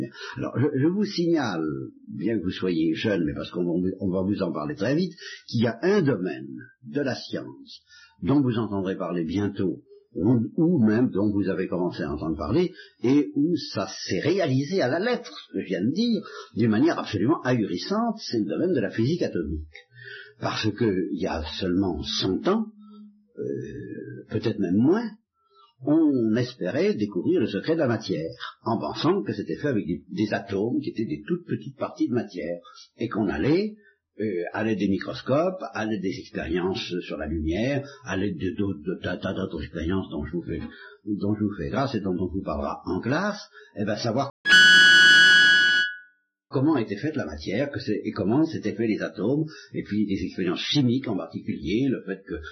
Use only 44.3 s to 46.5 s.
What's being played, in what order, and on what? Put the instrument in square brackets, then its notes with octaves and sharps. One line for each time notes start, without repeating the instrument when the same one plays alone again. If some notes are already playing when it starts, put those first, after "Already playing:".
[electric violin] F#6 G#6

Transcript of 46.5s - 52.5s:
comment était faite la matière que et comment s'étaient faits les atomes, et puis des expériences chimiques en particulier, le fait que